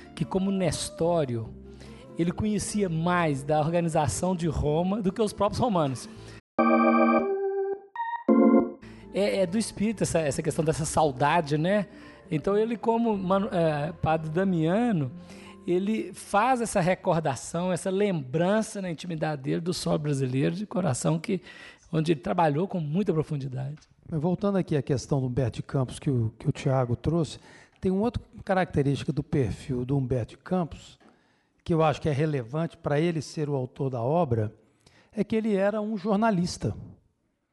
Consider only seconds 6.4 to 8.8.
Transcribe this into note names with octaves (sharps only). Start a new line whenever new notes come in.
A#3 E4 C#5 D#5 G5 D6
G4
A#5
A3 A#3 C#4 F4 C5